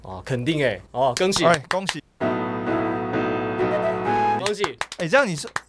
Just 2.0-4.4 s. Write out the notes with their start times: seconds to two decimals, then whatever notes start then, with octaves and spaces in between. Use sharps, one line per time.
2.20 B1 A2 F#3 B3 D#4 E5
2.66 B1 A2 F#3 B3 D#4 E4
3.13 B1 A2 F#3 B3 D#4
3.58 B1 A2 F#3 B3 D#4 F#4
3.71 D#5
3.83 E5
4.05 A2 G#3 B3 F#4 A4 G#5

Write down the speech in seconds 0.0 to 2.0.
哦，肯定哎，哦，恭喜哎，恭喜！